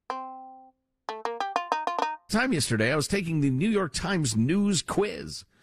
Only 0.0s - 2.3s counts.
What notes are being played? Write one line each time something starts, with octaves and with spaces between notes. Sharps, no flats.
C4
A3
A#3
G4
F4
D#4
F4
D4
D#4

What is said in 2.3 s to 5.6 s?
time yesterday. I was taking the New York Times news quiz